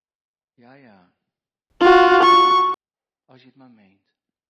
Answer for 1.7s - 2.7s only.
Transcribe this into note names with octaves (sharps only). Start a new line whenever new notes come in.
F4 F#4
C#6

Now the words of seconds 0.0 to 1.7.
Ja, ja,